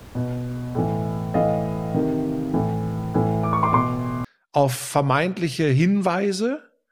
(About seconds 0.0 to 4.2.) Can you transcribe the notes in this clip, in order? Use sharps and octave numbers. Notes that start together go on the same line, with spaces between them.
B2
A2 E3
A2 E3 D#5 F5
C3 D#3
A2 E3
A2 E3
D6
C#6
C6 D6
B2 C6 D6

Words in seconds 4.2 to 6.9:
auf vermeintliche Hinweise,